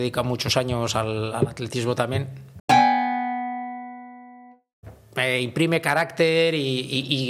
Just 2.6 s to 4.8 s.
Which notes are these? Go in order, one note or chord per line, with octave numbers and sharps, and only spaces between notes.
B3 G5 G#5